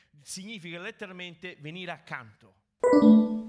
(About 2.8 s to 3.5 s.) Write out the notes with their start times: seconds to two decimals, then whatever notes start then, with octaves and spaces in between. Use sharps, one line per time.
2.84 B4
2.93 D4
3.02 A3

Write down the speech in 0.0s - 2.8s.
Significa letteralmente venire accanto,